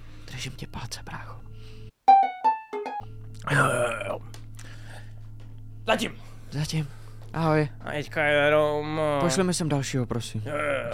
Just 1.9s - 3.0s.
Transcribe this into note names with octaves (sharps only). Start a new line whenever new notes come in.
G5
F#5
A5
G#4
G#5